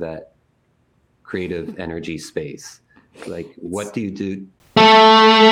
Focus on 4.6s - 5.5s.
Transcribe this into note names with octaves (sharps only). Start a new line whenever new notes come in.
A3